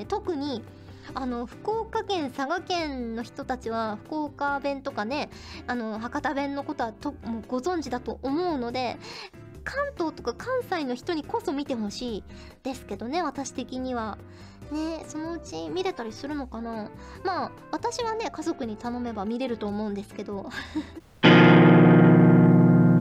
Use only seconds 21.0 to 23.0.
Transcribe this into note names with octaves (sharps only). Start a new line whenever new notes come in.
B2 D#3 F3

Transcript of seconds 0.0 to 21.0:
特に、あの、福岡県、佐賀県の人たちは、福岡弁とかね、あの、博多弁のことはと、もうご存知だと思うので、関東とか関西の人にこそ見てほしいですけどね、私的には。ねそのうち見れたりするのかなまあ、私はね、家族に頼めば見れると思うんですけど、